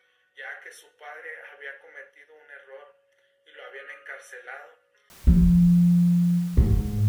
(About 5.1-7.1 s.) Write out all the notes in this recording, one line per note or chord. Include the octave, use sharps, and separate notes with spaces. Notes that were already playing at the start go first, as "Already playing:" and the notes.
F3
G#2